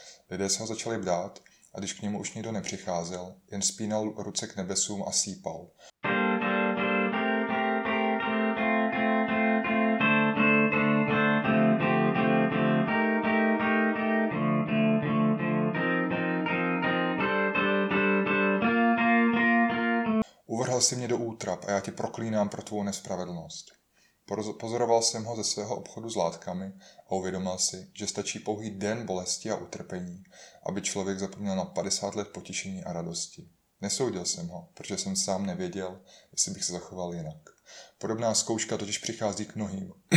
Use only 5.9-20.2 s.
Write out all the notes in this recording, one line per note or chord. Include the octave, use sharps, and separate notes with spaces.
G3 A#3 D4 A4 C5
G3 A#3 D4 A4 C5
G3 A#3 D4 A4 C5
A3 C4 G4 A#4
A3 C4 G4 A#4
A3 C4 G4 A#4
A3 C4 G4 A#4
A3 C4 F4
A3 C4 F4
A3 C4 F4
A3 C4 F4
D3 A3 D4 A4 C5
D3 A3 D4 A4 C5
D3 A3 D4 A4 C5
D3 A3 D4 A4 C5
D3 F3 A3 C4 G4
D3 F3 A3 C4 G4
D3 F3 A3 C4 G4
D3 F3 A3 C4 G4
A3 D#4 G4 A#4
A3 D#4 G4 A#4
A3 D#4 G4 A#4
A3 D#4 G4 A#4
D3 F3 A3
D3 F3 A3
D3 F3 A3
D3 F3 A3
F3 C4 D#4 A#4
F3 C4 D#4 A#4
F3 C4 D#4 A#4
F3 C4 D#4 A#4
G3 D4 A4 C5
G3 D4 A4 C5
G3 D4 A4 C5
G3 D4 A4 C5
A#3 F4 A#4
A#3 F4 A#4
A#3 F4 A#4
A#3 F4 A#4
A3